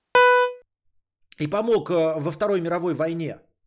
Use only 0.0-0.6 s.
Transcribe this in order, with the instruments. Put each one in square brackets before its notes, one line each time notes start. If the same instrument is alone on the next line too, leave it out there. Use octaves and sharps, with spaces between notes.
[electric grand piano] B4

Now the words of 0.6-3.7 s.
и помог э, во Второй мировой войне